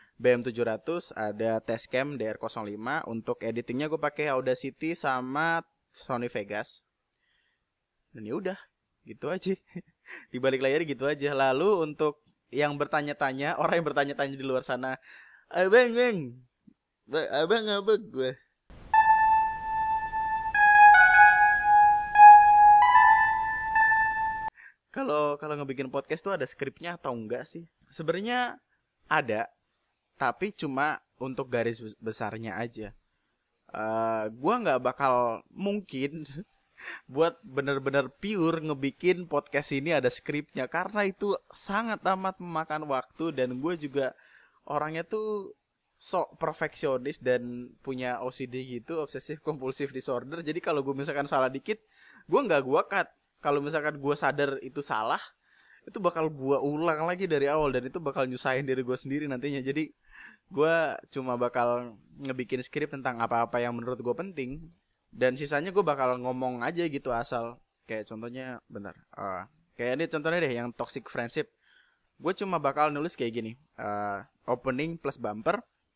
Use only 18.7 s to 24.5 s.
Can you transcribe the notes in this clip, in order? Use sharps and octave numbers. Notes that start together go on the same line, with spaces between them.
A5
G#5
G#5
F#5
G#5
G#5
B5
A5
A5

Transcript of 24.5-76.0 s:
kalau kalau ngebikin podcast tuh ada skripnya atau enggak sih? Sebenarnya ada tapi cuma untuk garis besarnya aja. Uh, gue nggak bakal mungkin buat bener-bener pure ngebikin podcast ini ada skripnya. Karena itu sangat amat memakan waktu dan gue juga orangnya tuh sok perfeksionis dan punya OCD gitu obsesif kompulsif disorder. Jadi kalau gue misalkan salah dikit gue nggak gue cut. Kalau misalkan gue sadar itu salah itu bakal gue ulang lagi dari awal dan itu bakal nyusahin diri gue sendiri nantinya. Jadi gue cuma bakal ngebikin skrip tentang apa-apa yang menurut gue penting dan sisanya gue bakal ngomong aja gitu asal. Kayak contohnya bentar uh, kayak ini contohnya deh yang toxic friendship. Gue cuma bakal nulis kayak gini uh, opening plus bumper